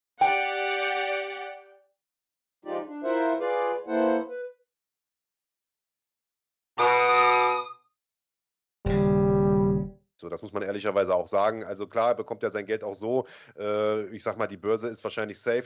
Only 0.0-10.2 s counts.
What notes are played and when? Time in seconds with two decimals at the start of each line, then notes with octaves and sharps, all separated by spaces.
0.21 G4 D5 F#5 G5
2.65 F3 G#3 D#4 F4 G4 D5
2.86 D4
3.04 E4 F4 A#4 C5 E5 F#5
3.40 F4 G#4 B4 D5 F5
3.87 A#3 B3 E4 A4 C5 F#5
4.29 B4
6.78 B2 D#6
8.86 D#1 C#3 G3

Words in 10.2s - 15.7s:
So, das muss man ehrlicherweise auch sagen. Also klar, bekommt er sein Geld auch so. Äh, ich sag mal, die Börse ist wahrscheinlich safe.